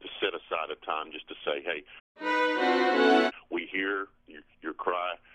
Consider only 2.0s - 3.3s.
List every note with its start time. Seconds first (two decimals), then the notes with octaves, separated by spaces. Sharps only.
2.20 D#4 B4
2.57 C4 D4 F4 F#4 B4 C5
2.91 B3 C#4 E4 A4 F#5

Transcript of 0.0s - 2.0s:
set aside a time just to say, hey,